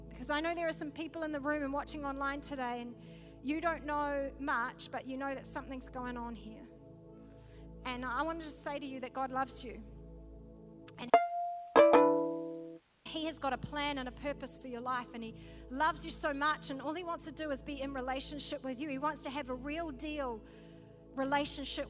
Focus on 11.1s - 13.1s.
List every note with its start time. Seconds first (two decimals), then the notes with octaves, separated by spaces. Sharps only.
11.14 F5
11.76 E4 C5 D5
11.93 E3 D4 B4